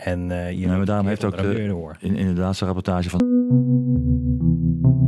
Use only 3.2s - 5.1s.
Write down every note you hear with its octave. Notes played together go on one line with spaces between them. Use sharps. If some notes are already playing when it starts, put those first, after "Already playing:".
Already playing: B3
C3
D2
E3
C3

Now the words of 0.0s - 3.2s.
En uh, je ja, maar daarom heeft ook de, in, in de laatste rapportage van